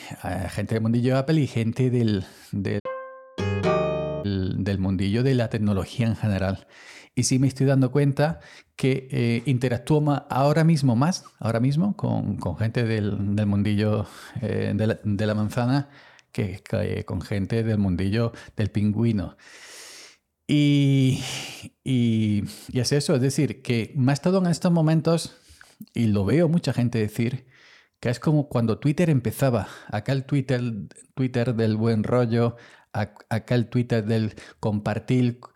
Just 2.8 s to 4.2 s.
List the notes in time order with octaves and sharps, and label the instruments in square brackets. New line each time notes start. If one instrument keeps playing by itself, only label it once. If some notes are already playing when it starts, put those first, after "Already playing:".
[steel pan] C5
[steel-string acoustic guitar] G2 G#4
[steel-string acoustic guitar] D2 D#5 [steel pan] F3 F#4 G4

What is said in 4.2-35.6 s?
mundillo de la tecnología en general. Y sí me estoy dando cuenta que eh, interactúo ahora mismo más, ahora mismo, con, gente del, mundillo eh, de la manzana que, con gente del mundillo del pingüino. Y, y, es eso, es decir, que me ha estado en estos momentos, y lo veo mucha gente decir, que es como cuando Twitter empezaba, acá el Twitter, Twitter del buen rollo, acá el Twitter del compartir,